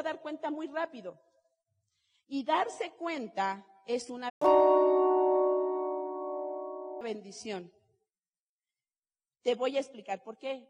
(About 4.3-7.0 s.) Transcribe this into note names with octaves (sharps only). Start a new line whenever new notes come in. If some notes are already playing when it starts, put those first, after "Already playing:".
D4 D#4 F#4 A#5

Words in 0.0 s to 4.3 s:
dar cuenta muy rápido. Y darse cuenta es una